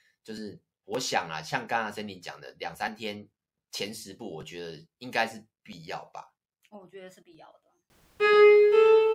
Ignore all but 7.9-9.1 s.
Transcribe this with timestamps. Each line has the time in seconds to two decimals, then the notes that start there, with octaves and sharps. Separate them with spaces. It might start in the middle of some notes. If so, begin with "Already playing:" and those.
8.21 G#4
8.72 A4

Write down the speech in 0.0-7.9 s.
就是我想啊，像刚刚 Sandy 讲的，两三天 前十步，我觉得应该是必要吧。我觉得是必要的。